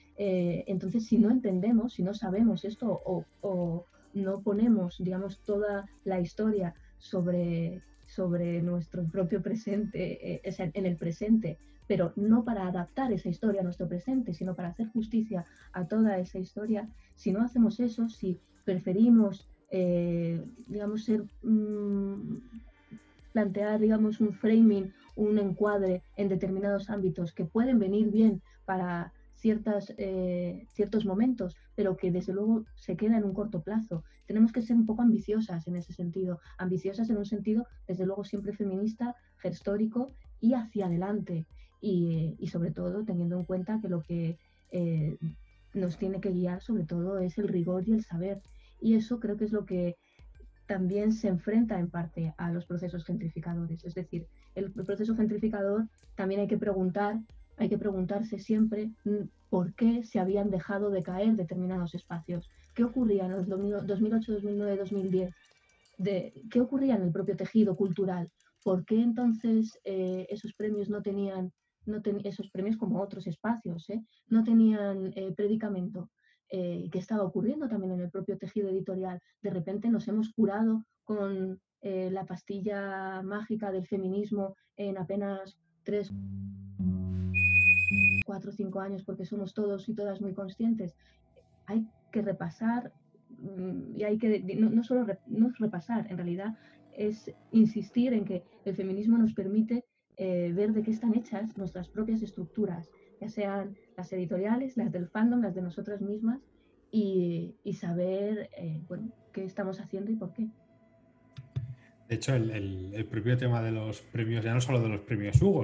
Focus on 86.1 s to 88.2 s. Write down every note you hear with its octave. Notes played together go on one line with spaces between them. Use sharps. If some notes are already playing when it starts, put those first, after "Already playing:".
Already playing: G2 G3
F#2 F#3
D#7
G2 G3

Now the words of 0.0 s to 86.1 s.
entonces, si no entendemos, si no sabemos esto o, no ponemos, digamos, toda la historia sobre, sobre nuestro propio presente, en el presente, pero no para adaptar esa historia a nuestro presente, sino para hacer justicia a toda esa historia, si no hacemos eso, si preferimos eh, digamos, ser, mm, plantear, digamos, un framing, un encuadre en determinados ámbitos que pueden venir bien para ciertas, eh, ciertos momentos, pero que desde luego se queda en un corto plazo. Tenemos que ser un poco ambiciosas en ese sentido, ambiciosas en un sentido, desde luego, siempre feminista, gestórico y hacia adelante. Y, y sobre todo teniendo en cuenta que lo que eh, nos tiene que guiar sobre todo es el rigor y el saber y eso creo que es lo que también se enfrenta en parte a los procesos gentrificadores. Es decir, el, proceso gentrificador también hay que preguntar, hay que preguntarse siempre mm, por qué se habían dejado de caer determinados espacios. ¿Qué ocurría en los 2008, 2009, 2010? De, ¿Qué ocurría en el propio tejido cultural? ¿Por qué entonces eh, esos premios no tenían, no esos premios como otros espacios, eh, no tenían eh, predicamento? Eh, que estaba ocurriendo también en el propio tejido editorial. De repente nos hemos curado con eh, la pastilla mágica del feminismo en apenas 3,